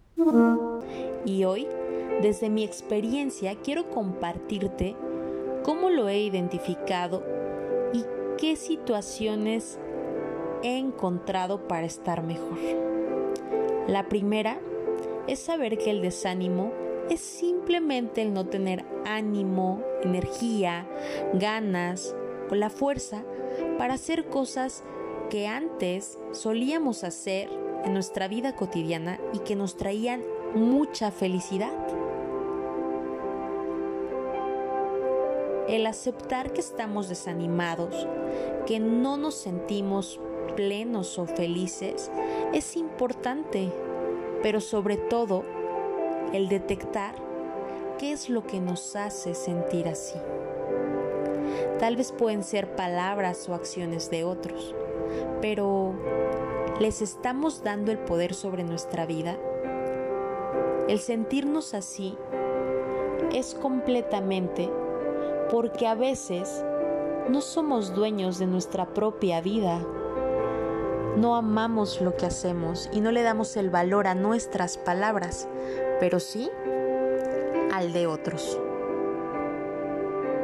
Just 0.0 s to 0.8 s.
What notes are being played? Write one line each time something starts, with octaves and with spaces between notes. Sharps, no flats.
E4
D#4
A#3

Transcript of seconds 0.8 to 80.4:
Y hoy, desde mi experiencia, quiero compartirte cómo lo he identificado y qué situaciones he encontrado para estar mejor. La primera es saber que el desánimo es simplemente el no tener ánimo, energía, ganas o la fuerza para hacer cosas que antes solíamos hacer en nuestra vida cotidiana y que nos traían mucha felicidad. El aceptar que estamos desanimados, que no nos sentimos plenos o felices es importante, pero sobre todo el detectar qué es lo que nos hace sentir así. Tal vez pueden ser palabras o acciones de otros, pero ¿les estamos dando el poder sobre nuestra vida? El sentirnos así es completamente porque a veces no somos dueños de nuestra propia vida no amamos lo que hacemos y no le damos el valor a nuestras palabras, pero sí al de otros.